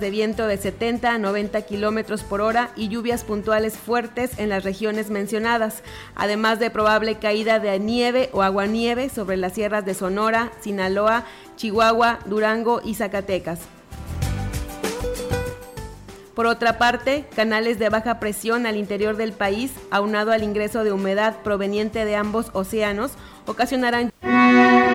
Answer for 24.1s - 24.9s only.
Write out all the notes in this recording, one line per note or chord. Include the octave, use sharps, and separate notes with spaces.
B3 F#4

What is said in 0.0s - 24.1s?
de viento de 70 a 90 kilómetros por hora y lluvias puntuales fuertes en las regiones mencionadas, además de probable caída de nieve o aguanieve sobre las sierras de Sonora, Sinaloa, Chihuahua, Durango y Zacatecas. Por otra parte, canales de baja presión al interior del país, aunado al ingreso de humedad proveniente de ambos océanos, ocasionarán